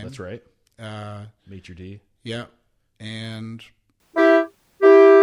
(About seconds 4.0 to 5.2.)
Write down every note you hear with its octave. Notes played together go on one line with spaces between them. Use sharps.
E4 G4
E4 G4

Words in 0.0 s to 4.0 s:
That's right, Uh, Maitre D. yeah, and